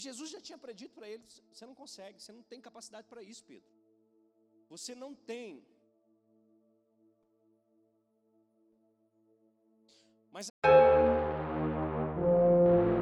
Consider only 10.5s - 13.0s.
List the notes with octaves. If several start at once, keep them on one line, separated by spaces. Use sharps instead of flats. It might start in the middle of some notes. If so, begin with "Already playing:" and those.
D#2 A4 C5 G#5
D#1 F3
A1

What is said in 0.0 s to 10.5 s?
Jesus já tinha predito para ele: você não consegue, você não tem capacidade para isso, Pedro. Você não tem. Mas